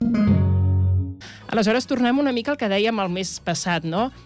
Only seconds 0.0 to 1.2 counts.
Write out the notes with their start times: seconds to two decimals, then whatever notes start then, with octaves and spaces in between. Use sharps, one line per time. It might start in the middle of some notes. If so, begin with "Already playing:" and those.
0.01 A#3
0.14 G#3
0.27 F#2 C#3 F#3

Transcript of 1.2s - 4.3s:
Aleshores, tornem una mica al que dèiem el mes passat, no?